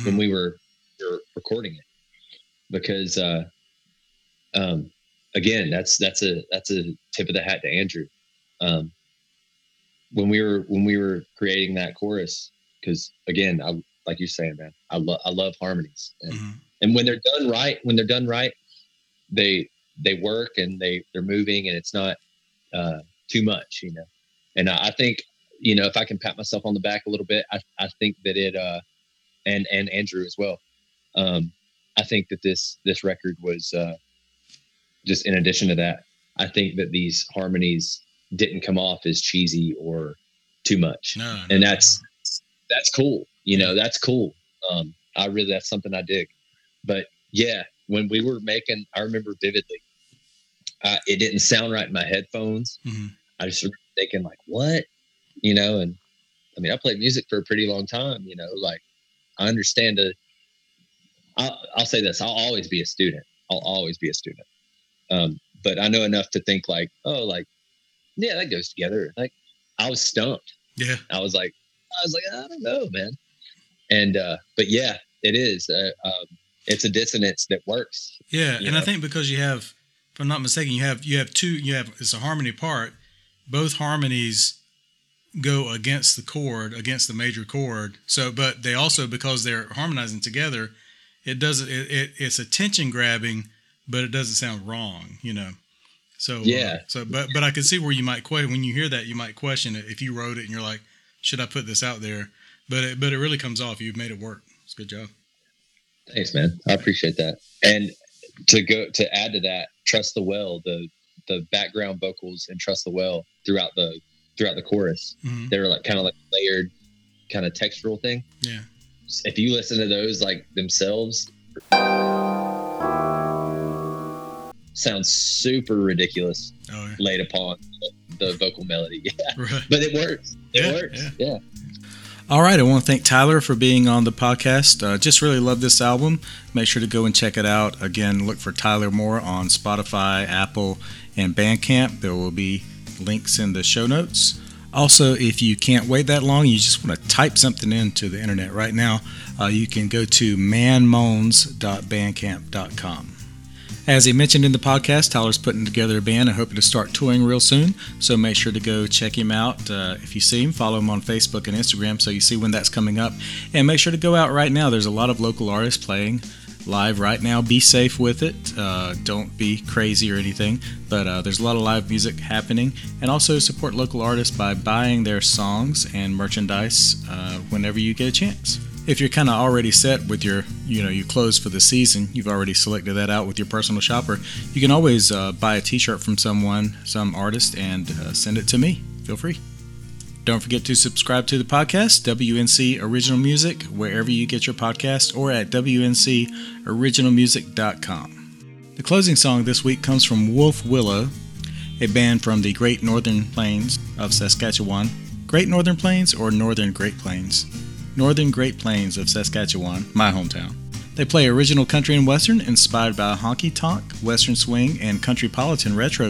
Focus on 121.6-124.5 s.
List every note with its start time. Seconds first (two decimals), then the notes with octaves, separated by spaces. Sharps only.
121.72 D#3 F3 G3 B3 G5
122.80 D#2 E4 F#4 G4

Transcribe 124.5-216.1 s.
sounds super ridiculous Oh yeah. laid upon the, vocal melody. Yeah, Right. but it works. It Yeah, works. yeah. yeah. All right, I want to thank Tyler for being on the podcast. Uh, just really love this album. Make sure to go and check it out. Again, look for Tyler Moore on Spotify, Apple, and Bandcamp. There will be links in the show notes. Also, if you can't wait that long, you just want to type something into the internet right now, uh, you can go to manmoans.bandcamp.com. As he mentioned in the podcast, Tyler's putting together a band and hoping to start touring real soon. So make sure to go check him out. Uh, if you see him, follow him on Facebook and Instagram so you see when that's coming up. And make sure to go out right now. There's a lot of local artists playing live right now. Be safe with it. Uh, don't be crazy or anything. But uh, there's a lot of live music happening. And also support local artists by buying their songs and merchandise uh, whenever you get a chance. If you're kind of already set with your, you know, your clothes for the season, you've already selected that out with your personal shopper. You can always uh, buy a T-shirt from someone, some artist, and uh, send it to me. Feel free. Don't forget to subscribe to the podcast, WNC Original Music, wherever you get your podcast, or at WNCOriginalmusic.com. The closing song this week comes from Wolf Willow, a band from the Great Northern Plains of Saskatchewan. Great Northern Plains or Northern Great Plains? Northern Great Plains of Saskatchewan, my hometown. They play original country and western inspired by honky tonk, western swing, and countrypolitan retro